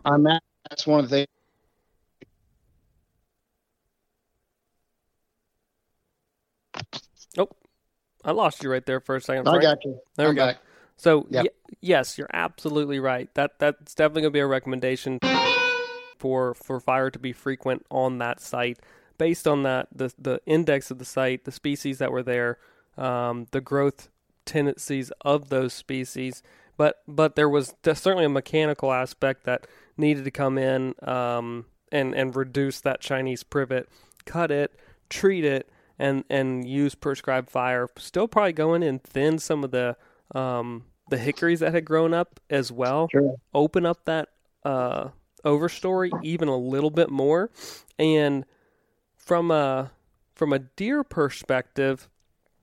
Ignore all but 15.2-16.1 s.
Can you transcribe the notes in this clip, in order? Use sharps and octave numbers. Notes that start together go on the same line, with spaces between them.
C4
A#4
B4